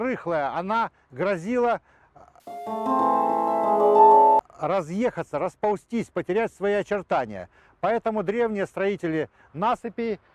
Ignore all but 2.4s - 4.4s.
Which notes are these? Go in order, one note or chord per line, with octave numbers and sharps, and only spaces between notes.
F5
A3
C4
E3
C5
E4
E5
G#3
D5
A5
C#5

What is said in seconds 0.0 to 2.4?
рыхлая, она грозила э,